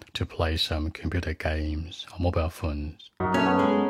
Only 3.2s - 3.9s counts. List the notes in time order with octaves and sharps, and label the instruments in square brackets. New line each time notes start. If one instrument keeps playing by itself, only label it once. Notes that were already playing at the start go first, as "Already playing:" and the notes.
Already playing: [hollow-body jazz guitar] F#2 [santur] D#4 F#4
[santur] A3 [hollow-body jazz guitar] C#4
[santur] B3
[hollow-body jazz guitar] G#3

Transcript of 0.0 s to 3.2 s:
to play some computer games or mobile phones.